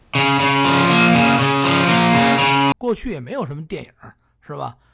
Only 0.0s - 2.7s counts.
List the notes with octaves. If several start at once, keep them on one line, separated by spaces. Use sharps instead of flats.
C#3
C#3
F3
A#3
C#3
C#3
F3
A#3
C#3
C#3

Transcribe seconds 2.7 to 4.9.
过去也没有什么电影，是吧？